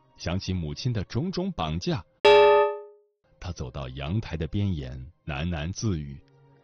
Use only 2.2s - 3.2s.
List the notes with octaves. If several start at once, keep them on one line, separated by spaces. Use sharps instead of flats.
G#4 D5 A5